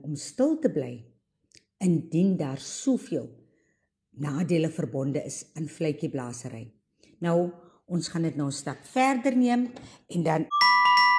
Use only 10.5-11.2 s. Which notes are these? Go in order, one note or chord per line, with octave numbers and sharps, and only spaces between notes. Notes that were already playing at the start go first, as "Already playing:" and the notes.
Already playing: D6
B5 B6
B5
B6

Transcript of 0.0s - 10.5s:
om stil te bly indien daar soveel nadele verbonde is aan vletjieblasery? Nou, ons gaan dit nou 'n stap verder neem en dan